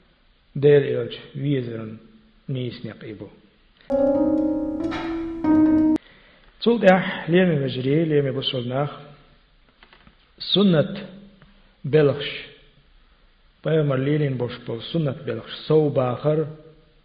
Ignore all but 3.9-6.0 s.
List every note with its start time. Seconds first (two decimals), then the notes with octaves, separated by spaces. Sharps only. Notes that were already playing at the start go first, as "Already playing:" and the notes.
Already playing: C4 C#4
3.98 D4
4.15 D#4
4.80 E4
5.44 D#4
5.66 D#4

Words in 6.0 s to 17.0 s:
تول دح ليمي مجري ليمي بسولناخ سنة بلغش بيومر ليلين بوش بول سنة بلغش سو باخر